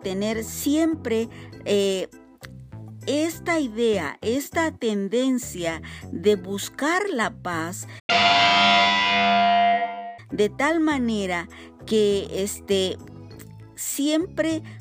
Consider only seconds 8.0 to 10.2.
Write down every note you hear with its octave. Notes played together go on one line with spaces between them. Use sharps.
B4 F5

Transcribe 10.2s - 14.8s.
de tal manera que este, siempre